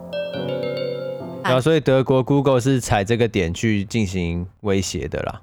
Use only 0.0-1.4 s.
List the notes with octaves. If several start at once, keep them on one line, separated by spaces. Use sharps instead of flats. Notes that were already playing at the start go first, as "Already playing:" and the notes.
Already playing: F1 F2 C3
D5
C#3 F#3 B3 C#5
C5
B4
C5
C3 F3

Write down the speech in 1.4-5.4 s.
啊，所以德国 Google 是踩这个点去进行威胁的啦。